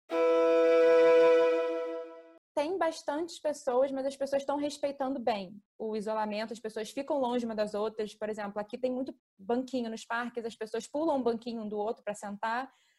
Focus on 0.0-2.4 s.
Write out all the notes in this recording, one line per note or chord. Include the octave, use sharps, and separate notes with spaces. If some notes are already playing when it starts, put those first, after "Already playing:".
E4 B4